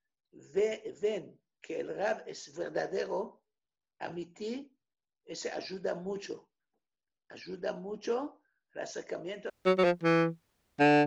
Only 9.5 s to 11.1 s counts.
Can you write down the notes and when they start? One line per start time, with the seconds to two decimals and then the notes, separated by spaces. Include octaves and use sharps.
9.66 F#3
9.78 F#3
9.84 F3
10.03 E3
10.80 D3